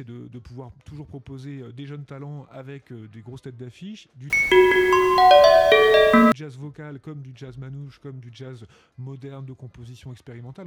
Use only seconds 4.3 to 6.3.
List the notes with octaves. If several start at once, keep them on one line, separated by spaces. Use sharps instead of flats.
C#7
F#4
F#4
C6
F#5
D5
E5
A4
D#5
A#3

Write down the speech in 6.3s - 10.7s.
jazz vocal comme du jazz manouche, comme du jazz moderne de composition expérimentale.